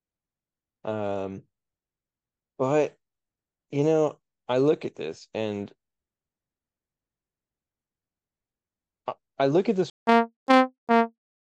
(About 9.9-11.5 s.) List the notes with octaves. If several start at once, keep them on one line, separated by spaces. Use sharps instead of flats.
A#3
C4
A#3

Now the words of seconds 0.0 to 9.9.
Um, but, you know, I look at this and I look at this